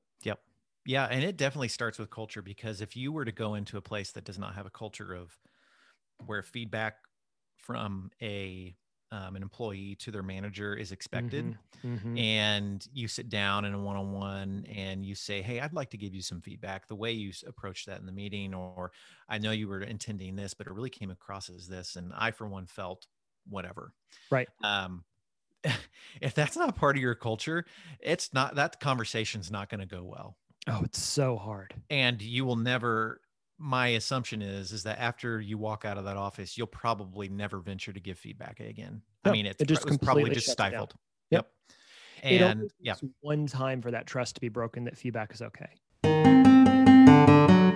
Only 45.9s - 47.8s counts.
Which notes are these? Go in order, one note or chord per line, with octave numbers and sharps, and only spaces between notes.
D#3
C4
C4
C4
C4
D3
D3
F#3